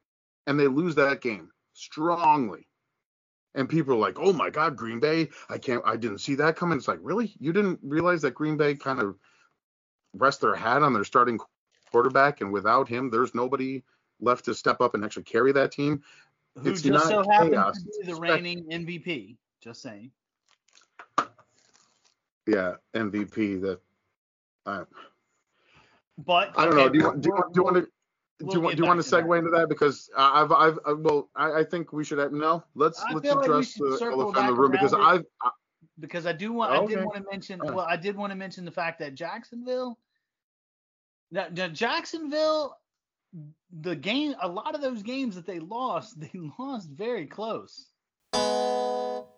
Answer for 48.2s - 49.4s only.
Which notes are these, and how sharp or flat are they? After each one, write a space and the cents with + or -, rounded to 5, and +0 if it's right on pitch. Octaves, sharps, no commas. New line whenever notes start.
G#3 +20 B3 +10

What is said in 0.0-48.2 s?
and they lose that game strongly. And people are like, "Oh my God, Green Bay! I can't, I didn't see that coming." It's like, really? You didn't realize that Green Bay kind of rest their hat on their starting quarterback, and without him, there's nobody left to step up and actually carry that team. Who It's just not so happens to be the reigning MVP. Just saying. Yeah, MVP. That I, But I don't know. Do you want do you want do you want to do we'll you want do you want to to that. segue into that because I- I've I've uh, well I, I think we should have no let's I let's feel like address the elephant in the room because I've I, because I do want I did Okay. want to mention well I did want to mention the fact that Jacksonville now, now Jacksonville the game a lot of those games that they lost they lost very close.